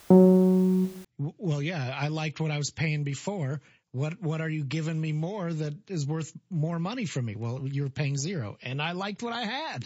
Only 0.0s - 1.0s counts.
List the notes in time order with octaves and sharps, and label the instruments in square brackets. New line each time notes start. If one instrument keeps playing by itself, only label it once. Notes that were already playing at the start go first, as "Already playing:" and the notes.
[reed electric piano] F#3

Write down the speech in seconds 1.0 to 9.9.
Well, yeah, I liked what I was paying before. What what are you giving me more that is worth more money from me? Well, you're paying zero, and I liked what I had.